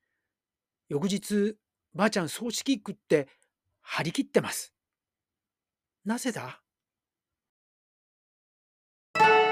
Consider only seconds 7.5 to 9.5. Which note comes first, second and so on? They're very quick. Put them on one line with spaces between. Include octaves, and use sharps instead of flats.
E5 A4 F#5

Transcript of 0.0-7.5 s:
翌日、ばあちゃん葬式行くって張り切ってます。なぜだ？